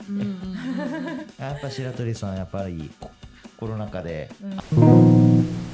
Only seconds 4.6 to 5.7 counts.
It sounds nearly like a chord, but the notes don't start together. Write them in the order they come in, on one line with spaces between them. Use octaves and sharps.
D#3 A#2 D#4 B3 F3